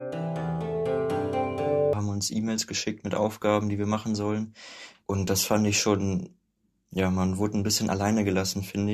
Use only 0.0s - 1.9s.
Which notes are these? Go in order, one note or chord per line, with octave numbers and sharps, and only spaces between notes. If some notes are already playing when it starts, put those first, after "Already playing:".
Already playing: C3 D4
E3
E2
A3
C3
G2
C4
D3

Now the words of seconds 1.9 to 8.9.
haben uns E-Mails geschickt mit Aufgaben, die wir machen sollen. Und das fand ich schon, ja, man wurde ein bisschen alleine gelassen, finde